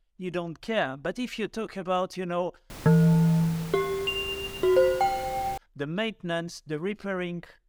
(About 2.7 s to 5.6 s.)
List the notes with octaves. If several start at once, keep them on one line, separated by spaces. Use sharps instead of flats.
E3
G4
F7
F#4
C5
G5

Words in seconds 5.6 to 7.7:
the maintenance, the repairing,